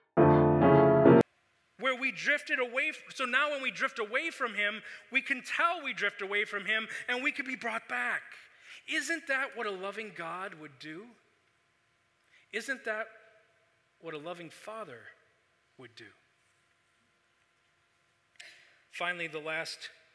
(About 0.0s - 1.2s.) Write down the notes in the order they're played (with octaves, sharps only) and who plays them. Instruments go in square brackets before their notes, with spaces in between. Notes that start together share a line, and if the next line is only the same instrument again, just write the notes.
[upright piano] F2 D3 F3 A3
C#3 F3 A3 C#4 E4
C3 F3 A#3 C#4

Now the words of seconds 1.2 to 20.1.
where we drifted away. So now when we drift away from him, we can tell we drift away from him and we can be brought back. Isn't that what a loving God would do? Isn't that what a loving father would do? Finally, the last